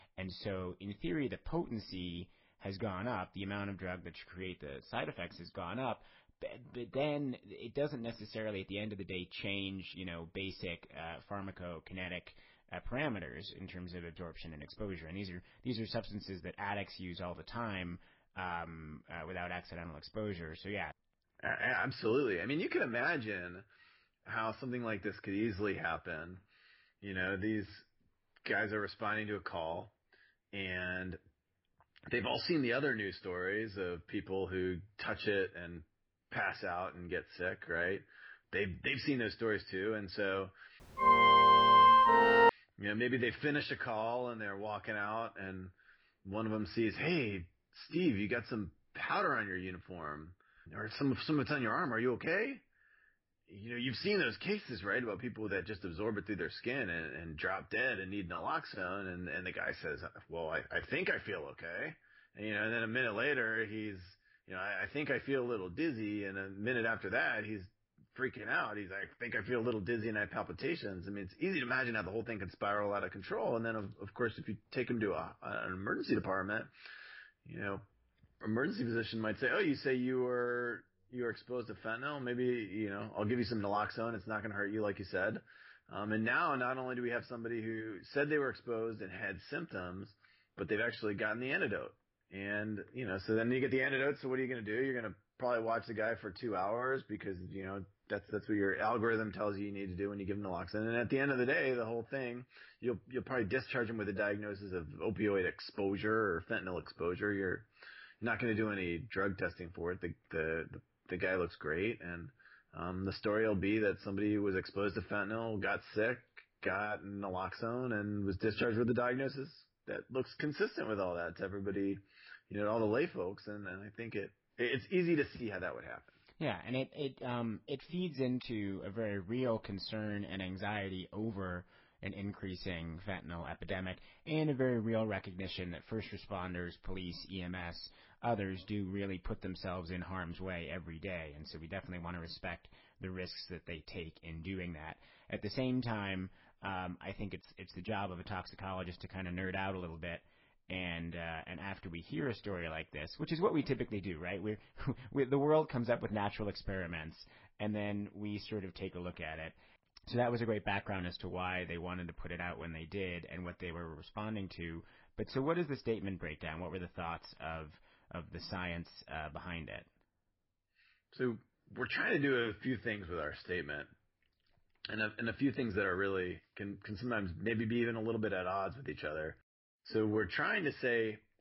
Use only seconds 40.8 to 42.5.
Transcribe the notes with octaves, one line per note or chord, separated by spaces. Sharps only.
A#2 G3 A#3 C5 C6
A#2 A3 C4 A#4 A#5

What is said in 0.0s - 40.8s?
And so, in theory, the potency has gone up, the amount of drug that create the side effects has gone up, but, but then it doesn't necessarily, at the end of the day, change, you know, basic uh, pharmacokinetic uh, parameters in terms of absorption and exposure. And these are these are substances that addicts use all the time um, uh, without accidental exposure. So yeah, absolutely. I mean, you can imagine how something like this could easily happen. You know, these guys are responding to a call and they've all seen the other news stories of people who touch it and pass out and get sick, right? They've they've seen those stories too, and so